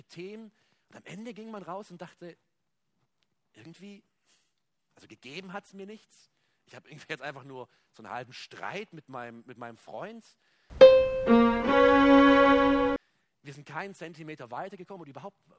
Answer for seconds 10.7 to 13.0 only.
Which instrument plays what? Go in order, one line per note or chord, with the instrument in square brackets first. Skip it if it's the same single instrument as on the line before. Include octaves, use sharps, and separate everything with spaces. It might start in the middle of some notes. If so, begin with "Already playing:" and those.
[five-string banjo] C5
[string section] A#3
C#4 B4